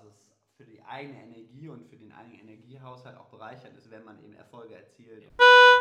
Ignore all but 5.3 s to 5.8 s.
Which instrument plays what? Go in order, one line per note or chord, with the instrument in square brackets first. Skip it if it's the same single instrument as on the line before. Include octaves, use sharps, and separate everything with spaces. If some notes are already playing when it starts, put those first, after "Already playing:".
[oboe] B4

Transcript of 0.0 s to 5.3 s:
es für die eigene Energie und für den eigenen Energiehaushalt auch bereichernd ist, wenn man eben Erfolge erzielt Ja.